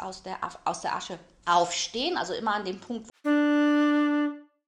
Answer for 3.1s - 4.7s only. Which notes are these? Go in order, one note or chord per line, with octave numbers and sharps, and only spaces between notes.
D4